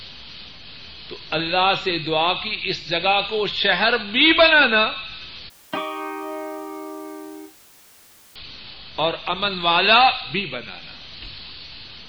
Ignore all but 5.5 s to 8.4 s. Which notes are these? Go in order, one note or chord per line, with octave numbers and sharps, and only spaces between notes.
D#4 G4 D#5 C#6 D6